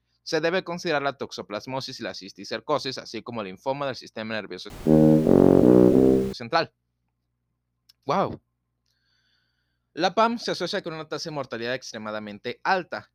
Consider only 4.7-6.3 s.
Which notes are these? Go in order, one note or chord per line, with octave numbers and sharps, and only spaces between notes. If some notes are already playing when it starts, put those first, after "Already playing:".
D#2
F#1
B1
C2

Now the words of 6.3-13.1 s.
central. ¡Wow! La PAM se asocia con una tasa de mortalidad extremadamente alta.